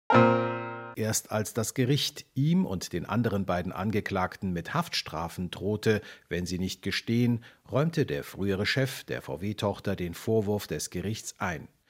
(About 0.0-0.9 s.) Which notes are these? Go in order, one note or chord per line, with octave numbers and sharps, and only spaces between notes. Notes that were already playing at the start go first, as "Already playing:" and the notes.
A#2 C4 A#4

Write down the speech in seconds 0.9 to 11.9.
Erst als das Gericht ihm und den anderen beiden Angeklagten mit Haftstrafen drohte, wenn sie nicht gestehen, räumte der frühere Chef der VW-Tochter den Vorwurf des Gerichts ein.